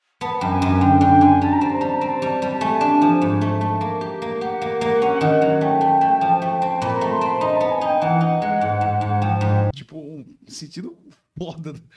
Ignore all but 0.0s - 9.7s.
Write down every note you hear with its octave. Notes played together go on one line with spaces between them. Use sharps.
B3 A5
F#2 G5
G#5
F#2
D3 G5
D3 G5
D3 G#5
G3 A5
A#5
C4 A5
A#5
G3
A5
C4 A#5
A5
G3
G3
A5
A3 G#5
D4 A5
G#5
F3
G#2
A3
A3
A#3
G4
A#3
G4 F#5
A#3
A#3
C#4
D#3
F#3
A3 G5
A3
A3
F3
A3
C4
A#2 B5
A#5
A3
C6
C4 B5
D#4 A#5
B3 A5
G#5
D#4 G5
G5
E3 F#5
D#4
G#3
G#2
G#2
G#2
F#5
F3 G5
G#2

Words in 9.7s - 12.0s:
Tipo, um sentido foda